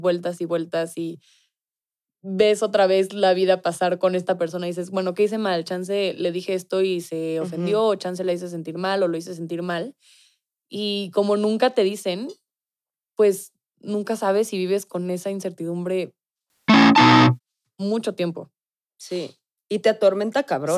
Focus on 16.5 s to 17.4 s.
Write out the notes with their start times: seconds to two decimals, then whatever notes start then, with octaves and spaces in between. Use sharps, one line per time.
16.69 A3 C#4
16.96 B2 B3 D#4 A5